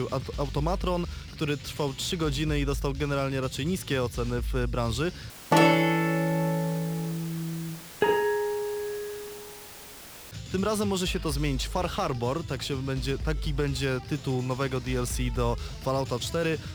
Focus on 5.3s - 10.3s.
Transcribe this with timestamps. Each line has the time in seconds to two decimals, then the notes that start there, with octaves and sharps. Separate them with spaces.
5.52 E3 C#4 D4 A4
8.02 G#4 A#5